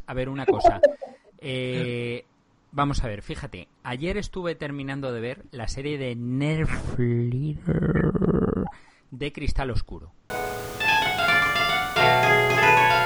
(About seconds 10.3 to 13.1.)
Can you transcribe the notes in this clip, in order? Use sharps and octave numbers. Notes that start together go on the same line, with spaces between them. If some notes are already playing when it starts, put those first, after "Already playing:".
Already playing: A2 G#3 B3 F#5
A5
G#5
F#5
F5
D5
D5
F5
F#5
B2 F#3 A3 F5
G#4
G#4
A4
B4
C#5
F5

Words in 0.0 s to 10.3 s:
A ver, una cosa. Eh, vamos a ver, fíjate. Ayer estuve terminando de ver la serie de Netflix de Cristal Oscuro,